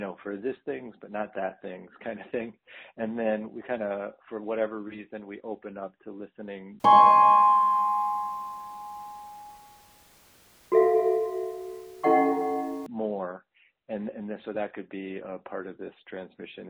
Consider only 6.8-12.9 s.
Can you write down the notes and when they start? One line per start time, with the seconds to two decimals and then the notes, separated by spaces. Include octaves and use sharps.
6.84 G#5 C6 C#6
10.72 F#4 A4 E5 F5
12.04 C#4 E4 A4 D#5 F#5 C#6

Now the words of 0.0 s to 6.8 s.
know, for this things, but not that things kind of thing. And then we kind of, for whatever reason, we open up to listening